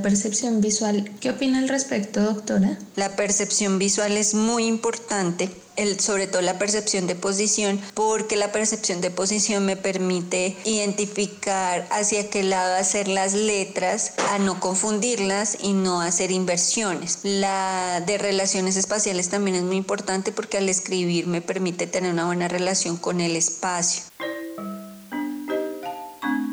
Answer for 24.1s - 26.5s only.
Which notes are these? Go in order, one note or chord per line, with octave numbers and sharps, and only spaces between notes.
E4 C5 D5
G3
B3 D4
D#4 G4 C5 D#5
F5 A5
A3 C4 D4 C#6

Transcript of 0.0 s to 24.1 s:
percepción visual. ¿Qué opina al respecto, doctora? La percepción visual es muy importante sobre todo la percepción de posición, porque la percepción de posición me permite identificar hacia qué lado hacer las letras, a no confundirlas y no hacer inversiones. La de relaciones espaciales también es muy importante porque al escribir me permite tener una buena relación con el espacio.